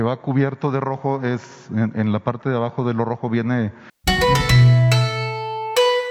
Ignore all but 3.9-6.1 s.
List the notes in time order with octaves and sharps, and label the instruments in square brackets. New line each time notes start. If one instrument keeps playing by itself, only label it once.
[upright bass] F#3 [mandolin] F#4
[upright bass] E3
[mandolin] B4
[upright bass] C#3
[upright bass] F#2 [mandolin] A4
[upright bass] B2 [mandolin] E4
[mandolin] A4
B4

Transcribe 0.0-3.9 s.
va cubierto de rojo es, en, la parte de abajo de lo rojo viene